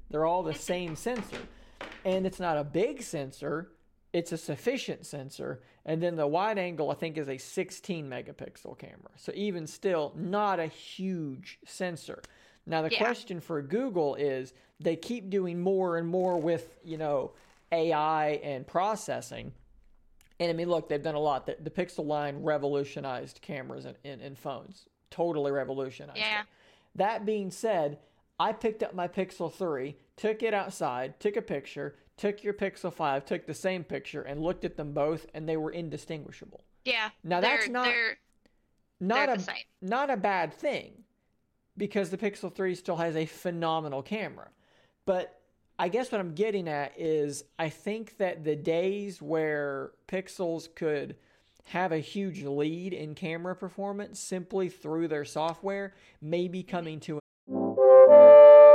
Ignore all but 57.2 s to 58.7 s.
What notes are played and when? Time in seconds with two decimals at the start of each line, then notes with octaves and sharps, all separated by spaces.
57.48 A2 G3 C4
57.77 G4 C5
58.07 A2 A3 C4 A4 D5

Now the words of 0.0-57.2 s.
They're all the same sensor. And it's not a big sensor, it's a sufficient sensor. And then the wide angle, I think, is a 16 megapixel camera. So even still, not a huge sensor. Now, the Yeah. question for Google is they keep doing more and more with, you know, AI and processing. And I mean, look, they've done a lot. The, the Pixel line revolutionized cameras and, in, in phones, totally revolutionized. Yeah. it. That being said, I picked up my Pixel 3, took it outside, took a picture, took your Pixel 5, took the same picture, and looked at them both, and they were indistinguishable. Yeah. Now, that's not- They're, Not They're a not a bad thing, because the Pixel 3 still has a phenomenal camera. But I guess what I'm getting at is I think that the days where Pixels could have a huge lead in camera performance simply through their software may be coming to